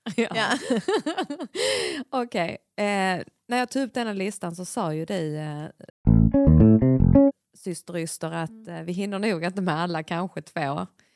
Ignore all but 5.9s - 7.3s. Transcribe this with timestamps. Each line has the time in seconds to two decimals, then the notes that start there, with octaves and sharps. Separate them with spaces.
6.07 A1
6.34 C#4
6.47 D#2
6.60 A2
6.82 C3
7.00 F1
7.15 C#4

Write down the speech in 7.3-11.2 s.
syster Yster att eh, vi hinner nog inte med alla, kanske två.